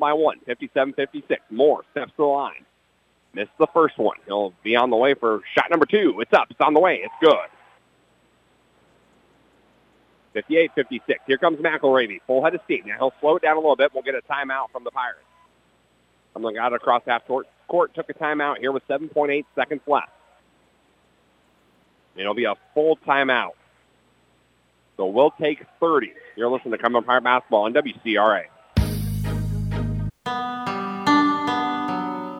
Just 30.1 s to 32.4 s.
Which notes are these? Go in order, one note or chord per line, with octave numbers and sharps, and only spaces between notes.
B3
G3
D4
B3
F#3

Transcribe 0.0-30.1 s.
by one, 57-56. Moore steps to the line. Missed the first one. He'll be on the way for shot number two. It's up. It's on the way. It's good. 58-56. Here comes McElravy. Full head of steam. Now he'll slow it down a little bit. We'll get a timeout from the Pirates. Someone got it across half court. Court took a timeout here with 7.8 seconds left. It'll be a full timeout. So we'll take 30. You're listening to Cumberland Pirate Basketball on WCRA.